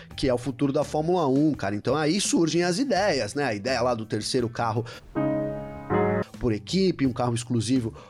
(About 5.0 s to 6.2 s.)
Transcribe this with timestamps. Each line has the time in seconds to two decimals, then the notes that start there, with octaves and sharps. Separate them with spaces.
5.15 C#3 G#3 D#4
5.90 G#2 F#3 D#4 G#4